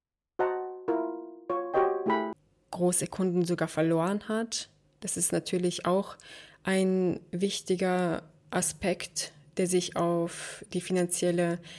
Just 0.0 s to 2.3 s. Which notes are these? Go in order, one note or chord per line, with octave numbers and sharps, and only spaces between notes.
F#4 C5 D#5 F#5 A5 A#5
E4 F4 A#4
F4 C#5
F#4 G4 C5 C#5 D#5 G5
A3 E4 G4 G#4 G5 B5